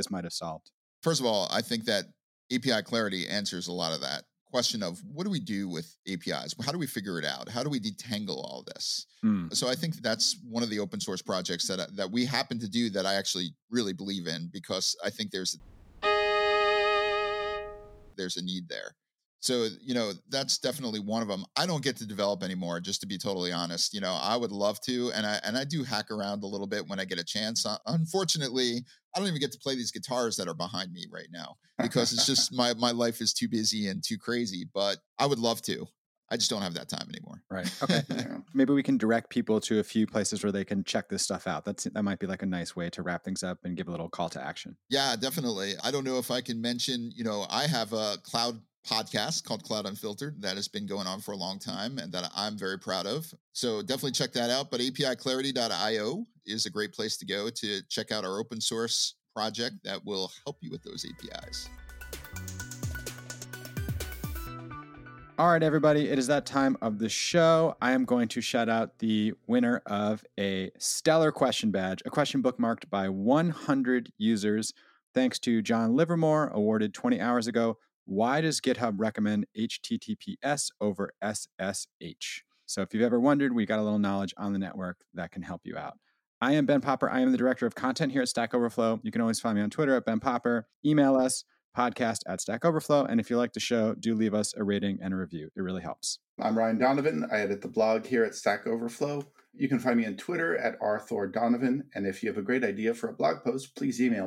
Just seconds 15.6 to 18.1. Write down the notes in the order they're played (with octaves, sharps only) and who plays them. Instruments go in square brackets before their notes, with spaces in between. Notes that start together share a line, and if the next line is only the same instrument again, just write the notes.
[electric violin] G#4 D#5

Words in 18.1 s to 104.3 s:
there's a need there. So, you know, that's definitely one of them. I don't get to develop anymore, just to be totally honest. You know, I would love to, and I and I do hack around a little bit when I get a chance. Uh, unfortunately, I don't even get to play these guitars that are behind me right now because it's just my my life is too busy and too crazy. But I would love to. I just don't have that time anymore. Right. Okay. yeah. Maybe we can direct people to a few places where they can check this stuff out. That's that might be like a nice way to wrap things up and give a little call to action. Yeah, definitely. I don't know if I can mention, you know, I have a cloud podcast called Cloud Unfiltered that has been going on for a long time and that I'm very proud of. So definitely check that out. But APIClarity.io is a great place to go to check out our open source project that will help you with those APIs. All right, everybody, it is that time of the show. I am going to shout out the winner of a stellar question badge, a question bookmarked by 100 users. Thanks to John Livermore, awarded 20 hours ago. Why does GitHub recommend HTTPS over SSH? So, if you've ever wondered, we got a little knowledge on the network that can help you out. I am Ben Popper. I am the director of content here at Stack Overflow. You can always find me on Twitter at Ben Popper. Email us podcast at Stack Overflow. And if you like the show, do leave us a rating and a review. It really helps. I'm Ryan Donovan. I edit the blog here at Stack Overflow. You can find me on Twitter at rthordonovan. And if you have a great idea for a blog post, please email